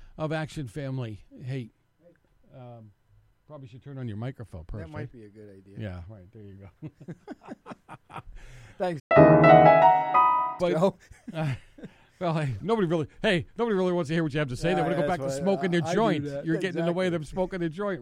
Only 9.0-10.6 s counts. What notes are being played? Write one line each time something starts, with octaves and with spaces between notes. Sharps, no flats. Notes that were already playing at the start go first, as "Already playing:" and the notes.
E5
D#2 C#3 E3 D#5
E5
D#5 F#5
E5 G#5
F#5 A#5
B5 D#6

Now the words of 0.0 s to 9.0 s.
of Action Family. Hey, um, probably should turn on your microphone. That might right? be a good idea. Yeah, right. There you go. Thanks,